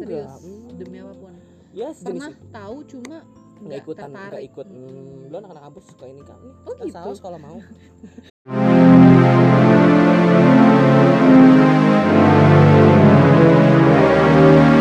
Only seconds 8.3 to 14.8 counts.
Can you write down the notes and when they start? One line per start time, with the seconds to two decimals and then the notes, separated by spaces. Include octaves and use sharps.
8.45 C3 F3 G#3 C4
9.33 A2 F3 A3 D4
10.21 C#3 F3 A3 C4
11.08 D#3 G#3 C4
11.95 G2 D3 F3 A3
12.82 C#3 E3 G#3
13.70 D#2 D#3 G3 A#3 C#4